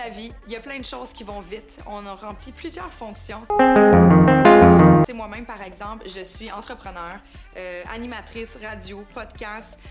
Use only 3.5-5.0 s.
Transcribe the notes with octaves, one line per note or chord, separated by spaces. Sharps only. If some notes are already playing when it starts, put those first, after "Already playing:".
Already playing: G#4
C4
G#3
F2
D#3
C4
G#3 F4
F2
D#3